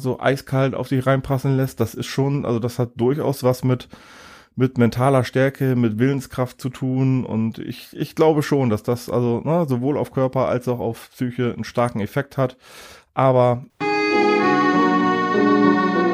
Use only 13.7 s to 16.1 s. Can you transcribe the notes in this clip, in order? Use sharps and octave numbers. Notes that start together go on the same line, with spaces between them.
D#3 G#4
G#3 B3 F4
D3 F#4
F#3 A#3
B2 F#4
G#3 D4
F#3
B3 F4